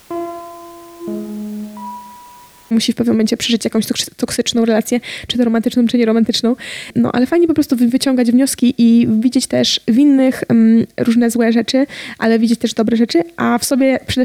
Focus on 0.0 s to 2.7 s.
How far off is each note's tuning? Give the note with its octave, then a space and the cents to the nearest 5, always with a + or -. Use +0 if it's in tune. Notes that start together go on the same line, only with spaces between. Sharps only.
F4 -40
G#3 +20
B5 -20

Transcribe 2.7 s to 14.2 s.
musi w pewnym momencie przeżyć jakąś toksyczną relację, czy to romantyczną, czy nieromantyczną. No, ale fajnie po prostu wyciągać wnioski i widzieć też w innych um, różne złe rzeczy, ale widzieć też dobre rzeczy, a w sobie przede